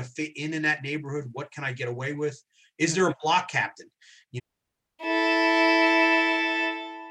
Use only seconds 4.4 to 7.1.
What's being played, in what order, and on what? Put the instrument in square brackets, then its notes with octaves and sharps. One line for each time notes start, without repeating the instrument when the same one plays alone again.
[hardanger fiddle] E4 A4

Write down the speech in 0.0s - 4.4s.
fit in in that neighborhood what can i get away with is there a block captain you